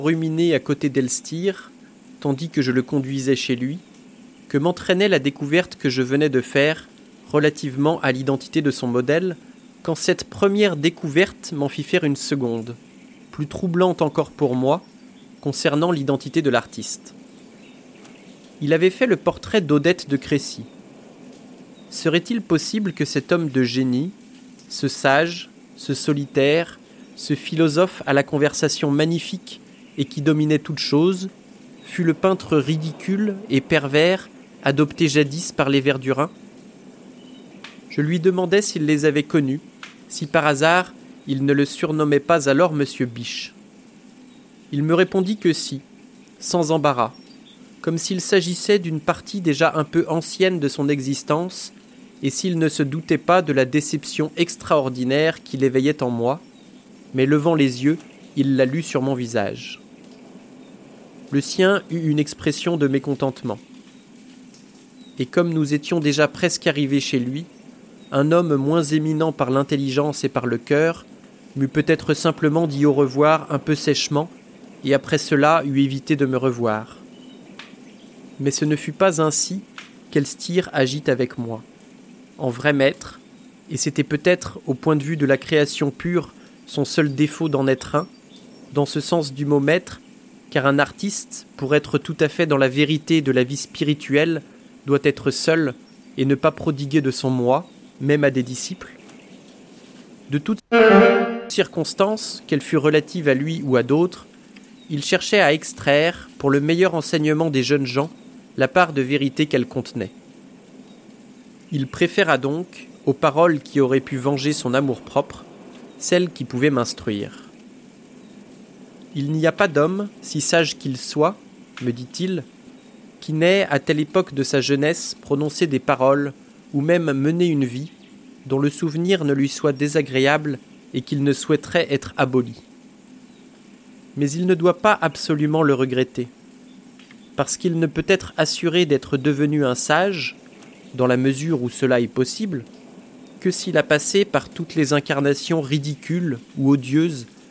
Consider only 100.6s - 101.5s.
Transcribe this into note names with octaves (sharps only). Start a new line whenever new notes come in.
A#3
A3
G3
A#3